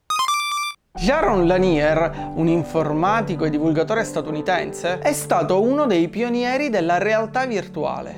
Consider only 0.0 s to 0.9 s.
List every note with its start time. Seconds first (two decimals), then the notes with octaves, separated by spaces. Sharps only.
0.10 D#6
0.19 C6
0.28 D6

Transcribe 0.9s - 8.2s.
Jaron Lanier, un informatico e divulgatore statunitense, è stato uno dei pionieri della realtà virtuale